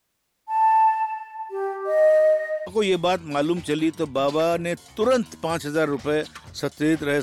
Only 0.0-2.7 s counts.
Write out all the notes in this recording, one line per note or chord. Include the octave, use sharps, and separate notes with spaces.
A5
G4
D#5